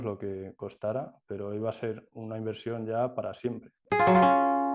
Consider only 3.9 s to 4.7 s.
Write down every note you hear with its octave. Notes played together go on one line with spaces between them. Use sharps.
G#4
F4
F#3
F4
C#4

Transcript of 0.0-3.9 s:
lo que costara, pero iba a ser una inversión ya para siempre.